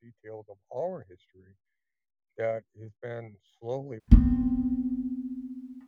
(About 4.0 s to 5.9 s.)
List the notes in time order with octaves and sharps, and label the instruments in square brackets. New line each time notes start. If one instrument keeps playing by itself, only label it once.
[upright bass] B3 C4